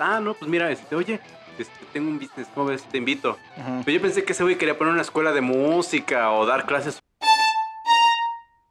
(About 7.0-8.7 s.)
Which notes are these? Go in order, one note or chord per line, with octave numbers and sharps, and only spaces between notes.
A5
A#5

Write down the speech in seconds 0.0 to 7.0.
Ah, no, pues mira, este, oye, este, tengo un business, ¿cómo ves? Te invito. Ajá. Pero yo pensé que ese güey quería poner una escuela de música o dar clases